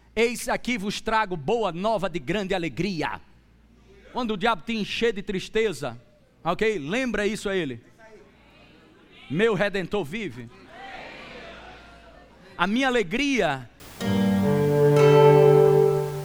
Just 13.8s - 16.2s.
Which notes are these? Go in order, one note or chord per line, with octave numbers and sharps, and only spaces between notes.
G2 A#3
D3
G3 A4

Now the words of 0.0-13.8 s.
Eis aqui vos trago boa nova de grande alegria. Quando o diabo te encher de tristeza, ok? Lembra isso a ele. Meu redentor vive. A minha alegria